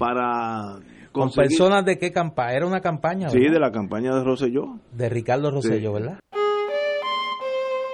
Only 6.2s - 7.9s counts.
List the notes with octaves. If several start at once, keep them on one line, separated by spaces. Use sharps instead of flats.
G#4
D5
C6
C5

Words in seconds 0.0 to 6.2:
para Con personas de qué campaña. Era una campaña Sí, ¿verdad? de la campaña de Rosselló. de Ricardo Rosselló, Sí, ¿verdad?